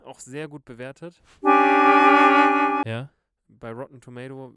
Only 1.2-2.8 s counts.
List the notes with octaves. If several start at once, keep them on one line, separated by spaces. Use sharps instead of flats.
C#4 D4 G4 G#5